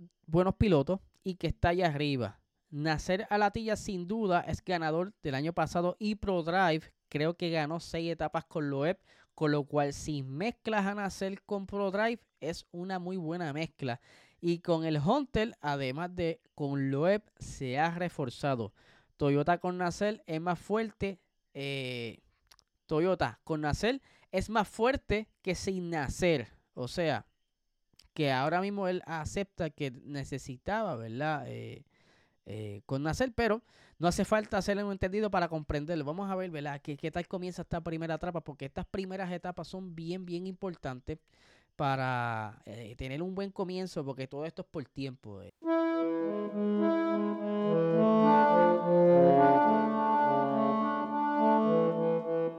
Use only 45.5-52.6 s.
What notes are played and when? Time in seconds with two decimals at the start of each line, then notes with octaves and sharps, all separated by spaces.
45.64 E4
45.93 E3
46.21 G#3
46.50 G#3
46.78 E4
47.07 G#3
47.36 G#3
47.64 E3
47.93 A3
48.22 D4
48.50 F3
48.79 F3
49.07 C#3
49.36 D4
49.64 A3
49.93 D4
50.21 C#3
50.51 A3
50.79 D4
51.08 D4
51.37 A3
51.65 E3
51.94 E3
52.21 E3